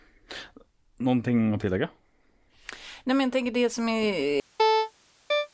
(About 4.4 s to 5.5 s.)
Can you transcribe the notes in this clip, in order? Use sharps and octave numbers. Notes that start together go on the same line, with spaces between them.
A4
D5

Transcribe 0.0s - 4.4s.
Någonting att tillägga? Nej men jag tänker det som är,